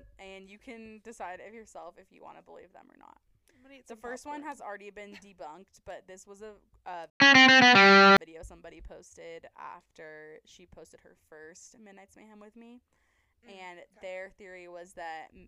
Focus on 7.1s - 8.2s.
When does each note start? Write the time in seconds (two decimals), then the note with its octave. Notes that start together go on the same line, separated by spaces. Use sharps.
7.22 C#4
7.35 C4
7.49 C4
7.62 B3
7.75 G3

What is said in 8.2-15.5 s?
video somebody posted after she posted her first Midnight's Mayhem with me. Mm, and okay. their theory was that